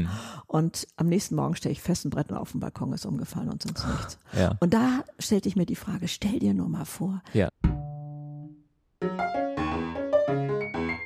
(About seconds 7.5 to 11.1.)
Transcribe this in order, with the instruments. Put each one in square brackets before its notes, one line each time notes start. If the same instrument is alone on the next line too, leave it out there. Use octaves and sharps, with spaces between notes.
[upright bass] D3
[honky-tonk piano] F#3
F5
C#4
D#2
E2
C#4
D5
C#3
G#3
C#7
E2
C7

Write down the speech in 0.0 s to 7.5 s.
Mhm. Und am nächsten Morgen stelle ich fest, ein Brett auf dem Balkon ist umgefallen und sonst nichts. Ja. Und da stellte ich mir die Frage, stell dir nur mal vor, ja.